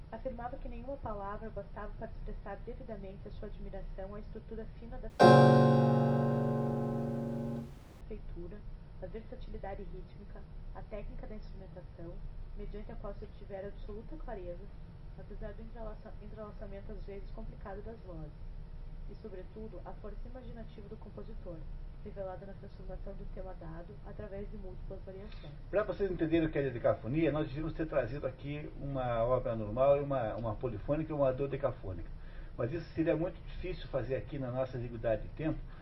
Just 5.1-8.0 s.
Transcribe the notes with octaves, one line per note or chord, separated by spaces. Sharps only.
A#2 C#3 F#3 C5 G5